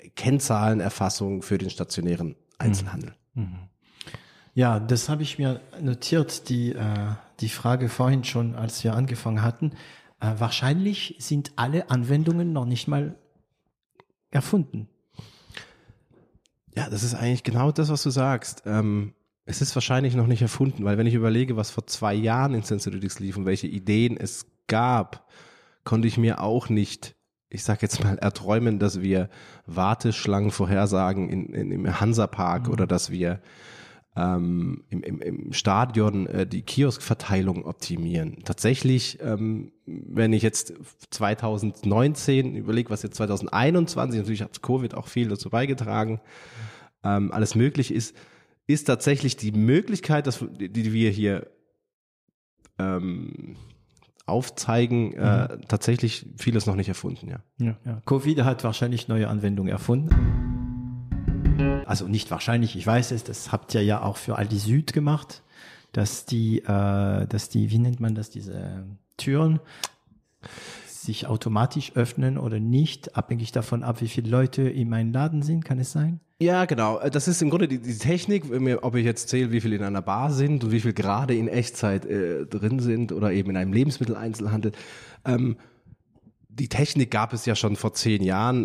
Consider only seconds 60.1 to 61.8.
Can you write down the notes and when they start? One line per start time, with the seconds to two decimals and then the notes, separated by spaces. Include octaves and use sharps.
60.11 B2
60.27 B2
61.12 C#3
61.28 C#3
61.45 D3
61.59 C#3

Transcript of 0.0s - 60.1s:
Kennzahlenerfassung für den stationären Einzelhandel. Mhm. mhm. Ja, das habe ich mir notiert, die, äh, die Frage vorhin schon, als wir angefangen hatten. Äh, wahrscheinlich sind alle Anwendungen noch nicht mal erfunden. Ja, das ist eigentlich genau das, was du sagst. Ähm, es ist wahrscheinlich noch nicht erfunden, weil wenn ich überlege, was vor zwei Jahren in Sensorytics lief und welche Ideen es gab, konnte ich mir auch nicht, ich sag jetzt mal, erträumen, dass wir Warteschlangen vorhersagen in, in, im Hansapark mhm. oder dass wir ähm, im, im, im Stadion äh, die Kioskverteilung optimieren. Tatsächlich, ähm, wenn ich jetzt 2019 überlege, was jetzt 2021, natürlich hat Covid auch viel dazu beigetragen, ähm, alles möglich ist, ist tatsächlich die Möglichkeit, dass die, die wir hier ähm, aufzeigen, äh, mhm. tatsächlich vieles noch nicht erfunden, ja. ja. Ja, Covid hat wahrscheinlich neue Anwendungen erfunden.